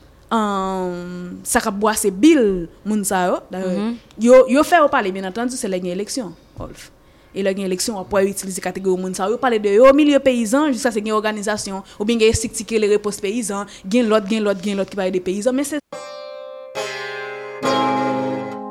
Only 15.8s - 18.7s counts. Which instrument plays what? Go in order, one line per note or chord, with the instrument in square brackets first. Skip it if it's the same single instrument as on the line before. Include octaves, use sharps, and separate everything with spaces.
[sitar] C4 [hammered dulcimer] D5
[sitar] C3 G#3 C4
[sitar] G#2 A#4 [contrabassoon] C3 [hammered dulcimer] G#3 C4